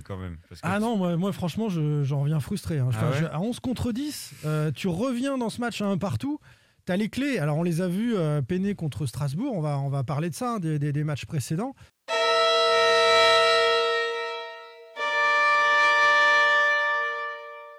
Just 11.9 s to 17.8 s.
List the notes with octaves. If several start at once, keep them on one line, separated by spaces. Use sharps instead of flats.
A#4 E5
A#4 D5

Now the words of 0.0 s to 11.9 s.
quand même. Parce que Ah non, moi, moi, franchement, je- j'en reviens frustré. hein. Ah Enfin, ouais je- à 11 contre 10, euh, tu reviens dans ce match à un partout. Tu as les clés. Alors, on les a vus euh, peiner contre Strasbourg. On va, on va parler de ça, hein, des, des- des matchs précédents.